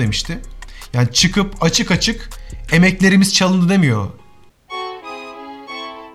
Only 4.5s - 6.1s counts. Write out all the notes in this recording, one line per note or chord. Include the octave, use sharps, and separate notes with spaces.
C4 F#4 A4 C#6
C4 E4 G#4 D#6
C#4 G#4
C4 E4 A4 C#6